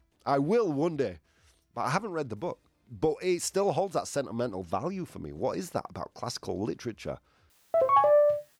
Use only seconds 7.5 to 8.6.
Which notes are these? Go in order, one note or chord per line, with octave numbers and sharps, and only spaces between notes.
E5
C5
C#6
G#5
D5